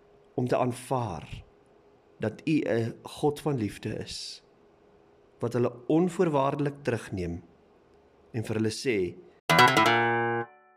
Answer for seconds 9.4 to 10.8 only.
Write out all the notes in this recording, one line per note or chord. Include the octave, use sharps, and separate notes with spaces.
E2
B2
C3
A2
A#2